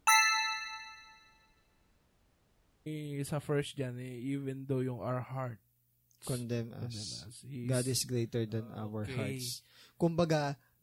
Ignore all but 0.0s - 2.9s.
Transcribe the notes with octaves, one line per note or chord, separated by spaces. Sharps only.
A5 E6 B6 C7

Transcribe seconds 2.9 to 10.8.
sa first dyan, eh, even though yung our heart Condemn condemn us. us, He God is greater than our Okay. hearts. Kumbaga,